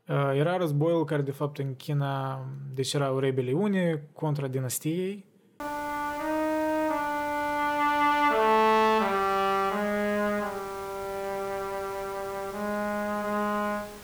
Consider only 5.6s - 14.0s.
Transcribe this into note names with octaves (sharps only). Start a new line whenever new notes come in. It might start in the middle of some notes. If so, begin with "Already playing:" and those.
Already playing: D4
D#4
D4
A3
G3
G#3
G3
G#3
G#3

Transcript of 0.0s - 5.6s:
era războiul care de fapt în China, deci era o rebeliune contra dinastiei